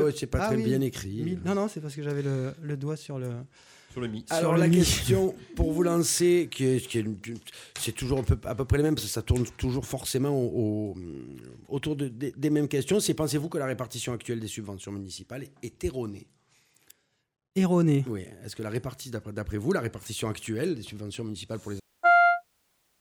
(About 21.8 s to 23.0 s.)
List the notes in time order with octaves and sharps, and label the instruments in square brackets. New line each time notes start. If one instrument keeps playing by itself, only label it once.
[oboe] F5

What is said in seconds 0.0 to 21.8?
Ouais, C'est pas Ah très oui. bien écrit. Mi- Non, non, c'est parce que j'avais le, le doigt sur le. Sur le mythe. Alors Sur la mi- question pour vous lancer, qui est, qui c'est toujours un peu, à peu près les mêmes, parce que ça tourne toujours forcément au- au- autour de- des- des mêmes questions. C'est pensez-vous que la répartition actuelle des subventions municipales est erronée? Erroné. Oui. Est-ce que la répartition, d'après, d'après vous, la répartition actuelle des subventions municipales pour les